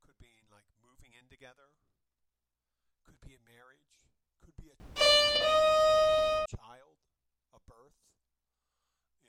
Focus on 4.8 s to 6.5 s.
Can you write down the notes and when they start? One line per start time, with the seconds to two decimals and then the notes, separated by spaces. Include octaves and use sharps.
4.97 D5
5.43 D#5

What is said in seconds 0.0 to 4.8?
could be like moving in together, could be a marriage, could be a